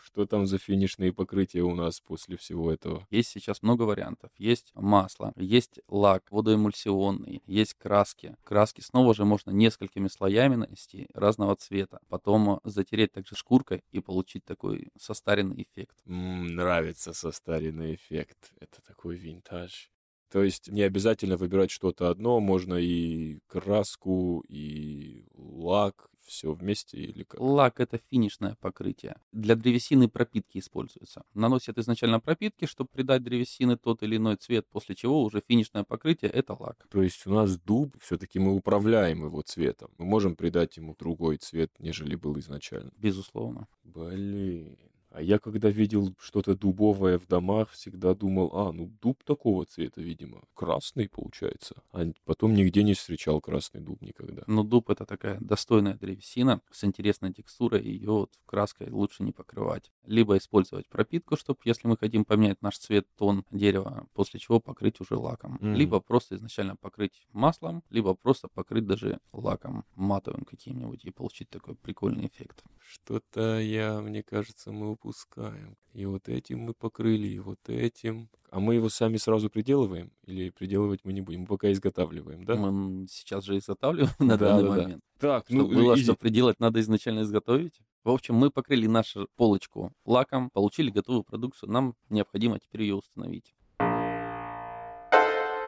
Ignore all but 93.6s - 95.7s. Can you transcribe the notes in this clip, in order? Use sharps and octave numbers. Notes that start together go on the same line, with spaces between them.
A#1
A4 C5 D#5 F5 F#5